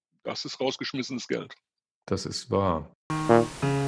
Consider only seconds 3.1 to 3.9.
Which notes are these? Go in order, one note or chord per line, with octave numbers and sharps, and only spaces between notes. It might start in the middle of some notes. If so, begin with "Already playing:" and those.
Already playing: D#3
A#2
C#3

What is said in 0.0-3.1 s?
das ist rausgeschmissenes Geld. Das ist wahr.